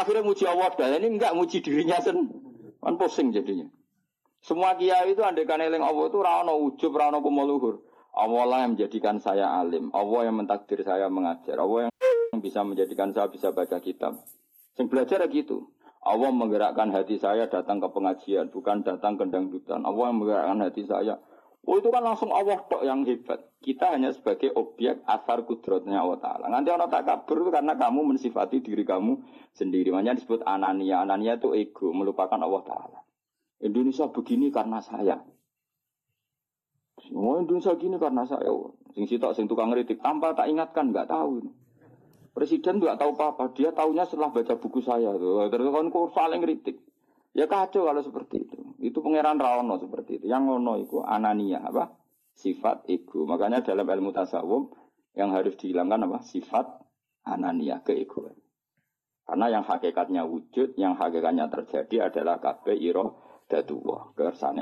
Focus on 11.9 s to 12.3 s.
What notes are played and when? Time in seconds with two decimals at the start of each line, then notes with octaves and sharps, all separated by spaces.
12.02 C5
12.12 A#4